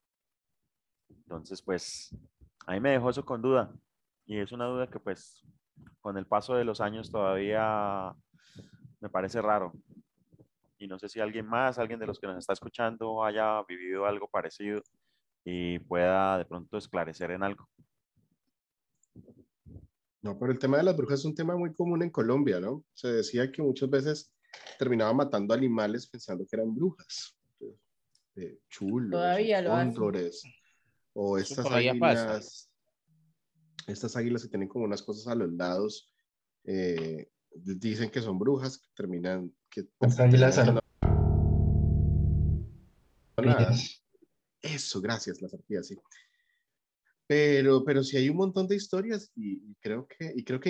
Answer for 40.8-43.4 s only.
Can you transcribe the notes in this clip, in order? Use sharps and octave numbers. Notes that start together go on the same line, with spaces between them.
D1 G1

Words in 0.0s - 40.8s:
Entonces, pues, ahí me dejó eso con duda. Y es una duda que, pues, con el paso de los años todavía me parece raro. Y no sé si alguien más, alguien de los que nos está escuchando, haya vivido algo parecido y pueda de pronto esclarecer en algo. No, pero el tema de las brujas es un tema muy común en Colombia, ¿no? Se decía que muchas veces terminaban matando animales pensando que eran brujas. Eh, chulos, cóndores, o estas águilas, estas águilas que tienen como unas cosas a los lados, eh, dicen que son brujas, que terminan, que Las águilas nada.